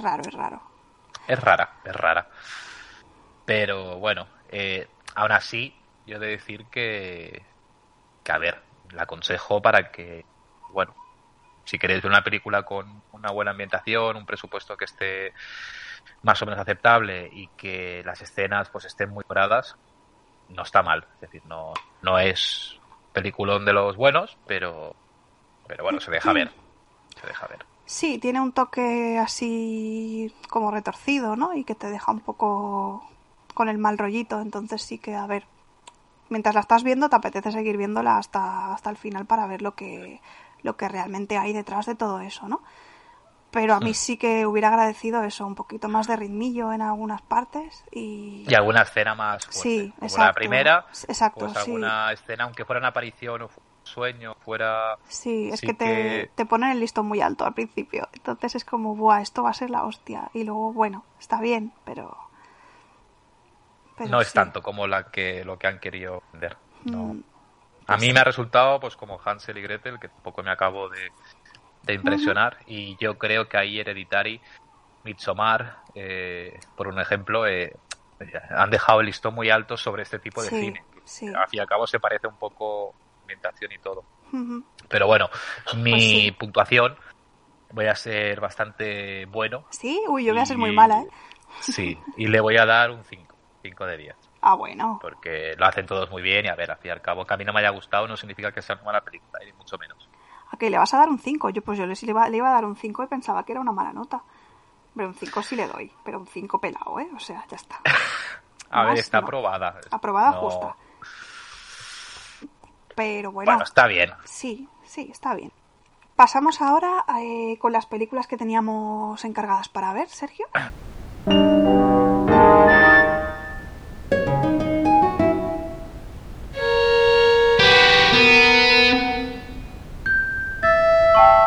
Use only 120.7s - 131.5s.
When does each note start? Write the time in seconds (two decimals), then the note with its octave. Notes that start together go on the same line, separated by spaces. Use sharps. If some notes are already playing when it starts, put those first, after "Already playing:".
121.27 G3 D4 D#4 F7
121.65 B2 G4
122.28 D#2 G#3 A5
122.67 A2 D#3 A6
124.12 C#5
124.27 C#3
124.43 D#4
124.60 D#4
124.85 G#5
125.02 F#4
125.19 E4
126.56 A#4 C#5
127.59 F#4 G4 B4
128.13 B3 A#4
130.06 G6
130.63 E5 A6
131.15 G5 A5 C#6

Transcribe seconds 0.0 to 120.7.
raro, es raro. Es rara, es rara. Pero bueno, eh, aún así, yo he de decir que, que, a ver, la aconsejo para que, bueno, si queréis ver una película con una buena ambientación, un presupuesto que esté más o menos aceptable y que las escenas pues estén muy paradas, no está mal. Es decir, no, no es peliculón de los buenos, pero, pero bueno, se deja ver. Se deja ver. Sí, tiene un toque así como retorcido, ¿no? Y que te deja un poco con el mal rollito. Entonces sí que, a ver, mientras la estás viendo te apetece seguir viéndola hasta, hasta el final para ver lo que, lo que realmente hay detrás de todo eso, ¿no? Pero a mí mm. sí que hubiera agradecido eso, un poquito más de ritmillo en algunas partes y... Y alguna escena más fuerte, sí, como la primera, exacto, pues alguna escena, aunque fuera una aparición o sueño, fuera... Sí, es que, Te, te ponen el listo muy alto al principio, entonces es como, buah, esto va a ser la hostia, y luego, bueno, está bien, pero... no es tanto como la que, lo que han querido vender, no. Mm. A mí me ha resultado, pues como Hansel y Gretel, que tampoco me acabo de, impresionar. Y yo creo que ahí Hereditary, Midsommar, eh, por un ejemplo, eh, han dejado el listón muy alto sobre este tipo de cine. Al fin y al cabo se parece un poco ambientación y todo. Pero bueno, mi pues puntuación voy a ser bastante bueno. Sí, uy, yo voy a ser muy mala, ¿eh? Sí, y le voy a dar un 5, 5 de 10. Ah, bueno. Porque lo hacen todos muy bien y a ver, al fin y al cabo, que a mí no me haya gustado no significa que sea una mala película, ni mucho menos. ¿A qué le vas a dar un 5? Yo pues yo le iba, le iba a dar un 5 y pensaba que era una mala nota. Pero un 5 sí le doy, pero un 5 pelado, ¿eh? O sea, ya está. a ver, está aprobada. Aprobada justa. Pero bueno. Bueno, está bien. Sí, sí, está bien. Pasamos ahora eh, con las películas que teníamos encargadas para ver, Sergio.